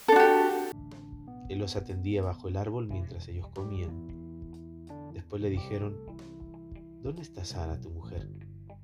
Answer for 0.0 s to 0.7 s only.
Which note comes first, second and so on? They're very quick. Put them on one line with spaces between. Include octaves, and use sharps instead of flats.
A4 D4 F#4 G4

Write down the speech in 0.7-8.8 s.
Él los atendía bajo el árbol mientras ellos comían. Después le dijeron, ¿Dónde está Sara, tu mujer?